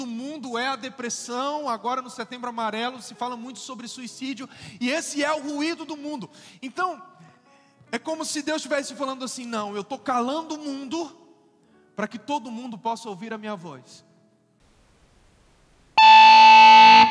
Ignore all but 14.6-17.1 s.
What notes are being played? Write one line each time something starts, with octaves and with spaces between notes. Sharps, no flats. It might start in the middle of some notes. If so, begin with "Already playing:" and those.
A#3 A5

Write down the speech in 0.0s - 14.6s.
mundo é a depressão. Agora no Setembro Amarelo se fala muito sobre suicídio e esse é o ruído do mundo. Então é como se Deus estivesse falando assim: não, eu estou calando o mundo para que todo mundo possa ouvir a minha voz.